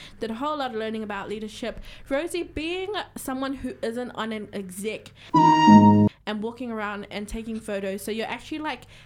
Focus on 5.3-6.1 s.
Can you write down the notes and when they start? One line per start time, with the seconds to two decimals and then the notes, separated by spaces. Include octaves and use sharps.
5.34 D#3 A#5 B5
5.67 G#2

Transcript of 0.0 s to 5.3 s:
did a whole lot of learning about leadership. Rosie, being someone who isn't on an exec